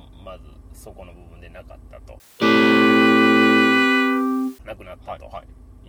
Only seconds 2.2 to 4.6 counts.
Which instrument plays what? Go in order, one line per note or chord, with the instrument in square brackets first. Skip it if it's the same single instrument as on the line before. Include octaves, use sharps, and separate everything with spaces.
[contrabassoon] A2 [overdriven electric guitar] C4 D5 [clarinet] G4 [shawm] B4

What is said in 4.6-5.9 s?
なくなったとはい。はい。